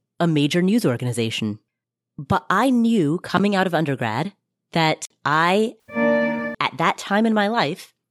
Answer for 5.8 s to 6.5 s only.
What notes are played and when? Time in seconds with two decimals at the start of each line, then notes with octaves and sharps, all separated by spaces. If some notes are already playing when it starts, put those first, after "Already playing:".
5.92 D#3 A#3 D4 D5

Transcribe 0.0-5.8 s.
a major news organization. But I knew coming out of undergrad that I,